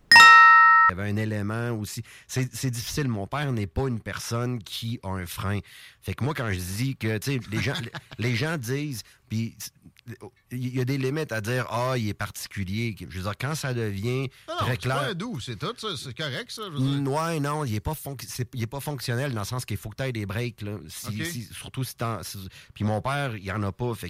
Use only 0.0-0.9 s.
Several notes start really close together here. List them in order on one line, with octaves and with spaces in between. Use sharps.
A#6 A#5 E6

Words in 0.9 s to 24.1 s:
avait un élément aussi. C'est c'est difficile. Mon père n'est pas une personne qui a un frein. Fait que moi, quand je dis que, tu sais, les gens, les gens disent, puis il y a des limites à dire, ah, il est particulier. Je veux dire, quand ça devient Non, très c'est pas doux, c'est tout, ça. C'est correct, ça. je veux dire. Ouais, non, il est pas il est pas fonctionnel dans le sens qu'il faut que tu aies des breaks là. Si, si- surtout si t'en- si- puis mon père, il y en a pas, fait